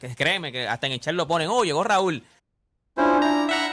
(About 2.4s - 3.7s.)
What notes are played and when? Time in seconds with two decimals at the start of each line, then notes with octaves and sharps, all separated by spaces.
2.98 C#4 D4 E4 F4 C5
3.22 E4 A#5
3.49 E5 F#5 A#5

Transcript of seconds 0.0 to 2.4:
Créeme que hasta en el chat lo ponen. Oh, llegó Raúl.